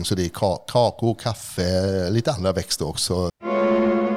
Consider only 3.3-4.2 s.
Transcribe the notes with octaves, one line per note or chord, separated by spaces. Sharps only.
G#3 A3 B3 F4 F#4 C#5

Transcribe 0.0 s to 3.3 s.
Så det är kakao, kaffe, lite andra växter också.